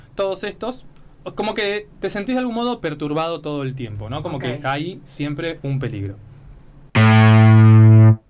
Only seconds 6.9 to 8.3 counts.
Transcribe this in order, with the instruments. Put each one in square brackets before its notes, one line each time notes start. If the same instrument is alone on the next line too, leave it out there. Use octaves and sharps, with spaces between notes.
[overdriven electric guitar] A2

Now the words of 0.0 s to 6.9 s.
todos estos, como que te sentís de algún modo perturbado todo el tiempo, ¿no? Como que hay siempre un peligro.